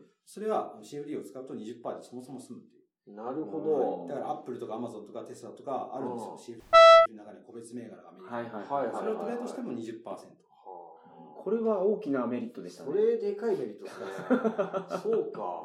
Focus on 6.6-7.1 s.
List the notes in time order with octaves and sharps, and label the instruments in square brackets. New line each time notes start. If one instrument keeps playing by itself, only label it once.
[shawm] E5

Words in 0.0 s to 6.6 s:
それは CFD を使うと20%でそもそも済むっていう。なるほど。だからアップルとかアマゾンとかテスラとかあるんですうんよ。